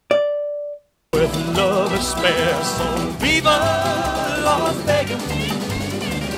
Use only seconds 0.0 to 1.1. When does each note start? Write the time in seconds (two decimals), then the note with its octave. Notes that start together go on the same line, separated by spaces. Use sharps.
0.11 D5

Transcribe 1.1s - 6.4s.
with love to spare. So viva Las Vegas.